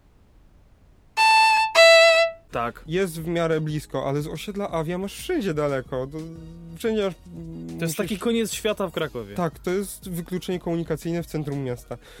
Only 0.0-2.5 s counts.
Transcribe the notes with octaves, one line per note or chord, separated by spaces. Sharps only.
A5
E5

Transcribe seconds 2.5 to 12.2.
Tak. Jest w miarę blisko, ale z osiedla Avia masz wszędzie daleko. To, wszędzie masz, To jest taki koniec świata w Krakowie. Tak, to jest wykluczenie komunikacyjne w centrum miasta.